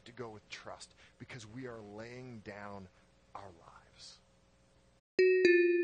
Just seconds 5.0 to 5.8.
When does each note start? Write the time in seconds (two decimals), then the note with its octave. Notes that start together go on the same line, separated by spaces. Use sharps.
5.19 F#4
5.45 F4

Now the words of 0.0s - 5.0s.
to go with trust because we are laying down our lives.